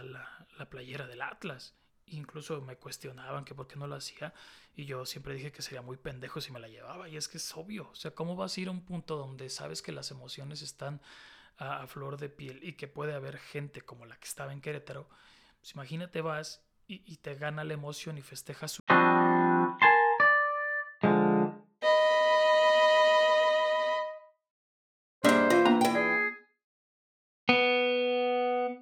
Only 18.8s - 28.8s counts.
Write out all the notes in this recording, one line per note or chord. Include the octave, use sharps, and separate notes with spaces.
F3 G3 C4 D4 F#4 D#5
A#4 G#5 A5 C6
D5
D3 F3 G#3
D#5 B5
G#2 G3 A#3 D4 C5 D#5 E5
E3 F4 F5
A#3 B3 D4 A#5
E3 G5
G#4 D5
B3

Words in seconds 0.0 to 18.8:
la, la, playera del Atlas incluso me cuestionaban que por qué no lo hacía y yo siempre dije que sería muy pendejo si me la llevaba y es que es obvio, o sea, ¿cómo vas a ir a un punto donde sabes que las emociones están a, flor de piel y que puede haber gente como la que estaba en Querétaro? Pues imagínate vas y, te gana la emoción y festejas